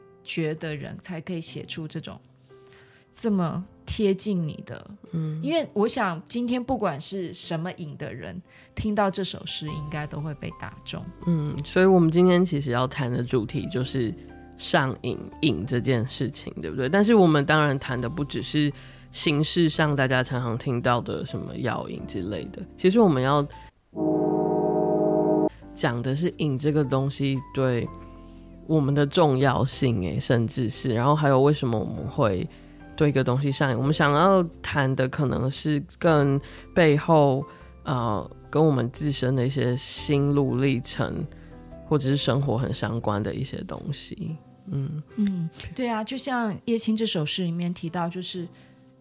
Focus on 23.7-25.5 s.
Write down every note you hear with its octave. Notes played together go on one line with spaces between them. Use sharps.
F2 D#3 G#3 D#4 F#4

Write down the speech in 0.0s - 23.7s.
觉的人，才可以写出这种这么贴近你的。嗯，因为我想今天不管是什么影的人，听到这首诗应该都会被打中。嗯，所以我们今天其实要谈的主题就是上瘾瘾这件事情，对不对？但是我们当然谈的不只是形式上大家常常听到的什么药瘾之类的，其实我们要